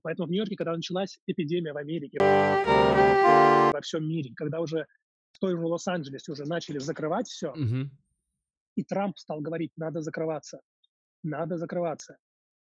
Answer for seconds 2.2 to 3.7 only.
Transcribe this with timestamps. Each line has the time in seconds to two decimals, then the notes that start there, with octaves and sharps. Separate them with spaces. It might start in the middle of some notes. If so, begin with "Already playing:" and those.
Already playing: G2 D3 G3 G4
2.66 D2 C3 G3 A#4
2.94 G4
3.23 D3 A#3 F4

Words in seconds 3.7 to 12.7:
во всем мире, когда уже в той же Лос-Анджелесе уже начали закрывать все, Мгм. и Трамп стал говорить, надо закрываться, надо закрываться.